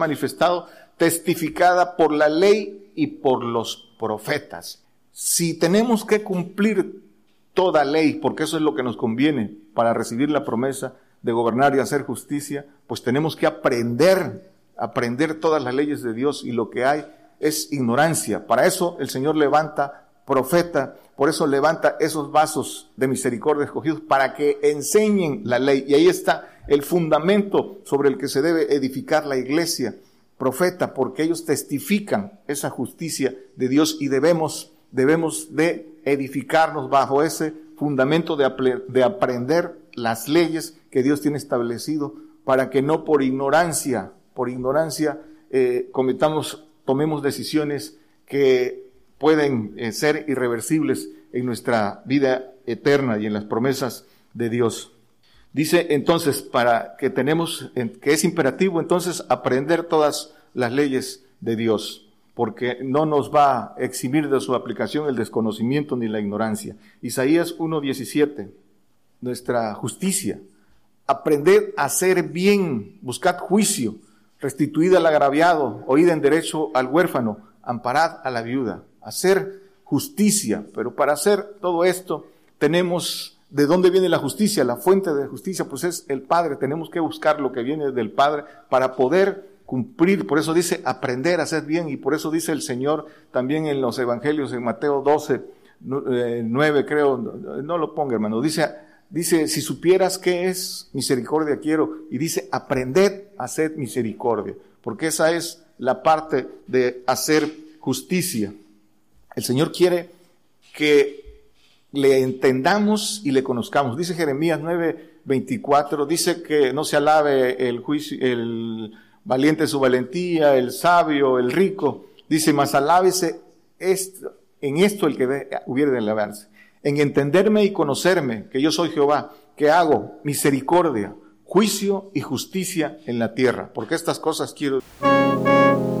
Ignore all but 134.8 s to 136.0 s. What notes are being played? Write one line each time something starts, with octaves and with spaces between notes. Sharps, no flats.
C3 F3 G#3 C#4 C#5
C#4 C#5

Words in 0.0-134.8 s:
manifestado, testificada por la ley y por los profetas. Si tenemos que cumplir toda ley, porque eso es lo que nos conviene para recibir la promesa de gobernar y hacer justicia, pues tenemos que aprender, aprender todas las leyes de Dios y lo que hay es ignorancia. Para eso el Señor levanta profeta, por eso levanta esos vasos de misericordia escogidos para que enseñen la ley. Y ahí está el fundamento sobre el que se debe edificar la iglesia, profeta, porque ellos testifican esa justicia de Dios y debemos, debemos de edificarnos bajo ese fundamento de, de aprender las leyes que Dios tiene establecido para que no por ignorancia, por ignorancia, eh, cometamos, tomemos decisiones que pueden eh, ser irreversibles en nuestra vida eterna y en las promesas de Dios. Dice entonces, para que tenemos, que es imperativo entonces aprender todas las leyes de Dios porque no nos va a eximir de su aplicación el desconocimiento ni la ignorancia. Isaías 1.17, nuestra justicia. Aprended a hacer bien, buscad juicio, restituid al agraviado, oíd en derecho al huérfano, amparad a la viuda, hacer justicia. Pero para hacer todo esto tenemos, ¿de dónde viene la justicia? La fuente de justicia pues es el Padre. Tenemos que buscar lo que viene del Padre para poder cumplir, por eso dice aprender a hacer bien y por eso dice el Señor también en los evangelios en Mateo 12, 9 eh, creo, no lo ponga hermano, dice, dice, si supieras qué es misericordia quiero y dice aprended a hacer misericordia, porque esa es la parte de hacer justicia. El Señor quiere que le entendamos y le conozcamos. Dice Jeremías 9, 24, dice que no se alabe el juicio, el valiente su valentía, el sabio, el rico. Dice, mas alábese esto, en esto el que hubiera de alabarse. En entenderme y conocerme, que yo soy Jehová, que hago misericordia, juicio y justicia en la tierra. Porque estas cosas quiero,